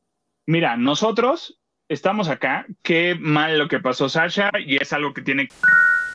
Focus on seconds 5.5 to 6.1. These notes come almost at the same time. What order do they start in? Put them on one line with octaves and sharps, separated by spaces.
F#6 A#6 F6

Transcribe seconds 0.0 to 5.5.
mira, nosotros estamos acá, qué mal lo que pasó Sasha y es algo que tiene